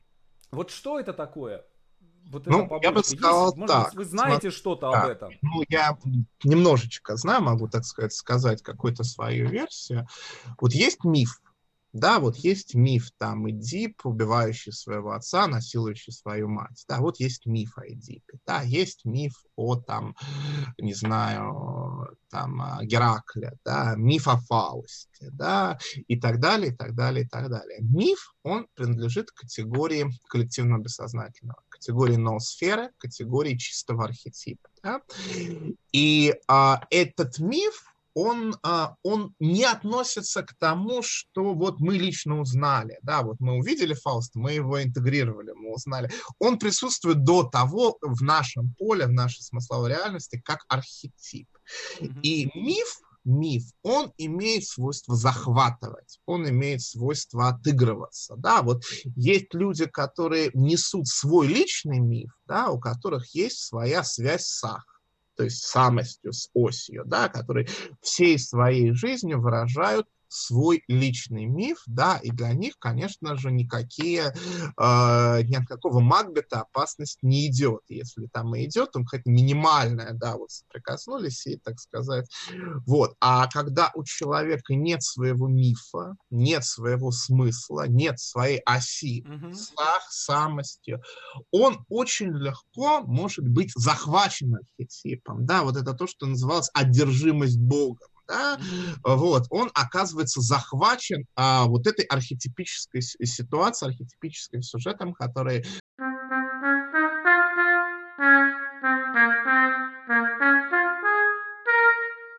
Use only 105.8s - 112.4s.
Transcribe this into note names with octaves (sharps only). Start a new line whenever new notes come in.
C4
C4
C#4
D#4
F4
F4
C#4
C4
A#3
C4
A#3
C#4
F4
G#4
A#4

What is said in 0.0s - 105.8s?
вот что это такое? Вот ну, я бы сказал Есть, может, так. Вы знаете что-то да. об этом? Ну, я немножечко знаю, могу, так сказать, сказать какую-то свою версию. Вот есть миф, Да, вот есть миф там Эдип, убивающий своего отца, насилующий свою мать. Да, вот есть миф о Эдипе. Да, есть миф о там, не знаю, там Геракле, да, миф о Фаусте, да, и так далее, и так далее, и так далее. Миф, он принадлежит категории коллективного бессознательного, категории ноосферы, категории чистого архетипа. Да? И а, этот миф, он, а, он не относится к тому, что вот мы лично узнали, да, вот мы увидели Фауст, мы его интегрировали, мы узнали. Он присутствует до того в нашем поле, в нашей смысловой реальности, как архетип. И миф, миф, он имеет свойство захватывать, он имеет свойство отыгрываться, да, вот есть люди, которые несут свой личный миф, да, у которых есть своя связь с Сах то есть самостью, с осью, да, которые всей своей жизнью выражают свой личный миф, да, и для них, конечно же, никакие, э, ни от какого Макбета опасность не идет. Если там и идет, то какая-то минимальная, да, вот соприкоснулись и, так сказать, вот. А когда у человека нет своего мифа, нет своего смысла, нет своей оси, mm-hmm. страх, самостью, он очень легко может быть захвачен архетипом, да, вот это то, что называлось одержимость Богом да, вот, он оказывается захвачен а, вот этой архетипической ситуацией, архетипическим сюжетом, который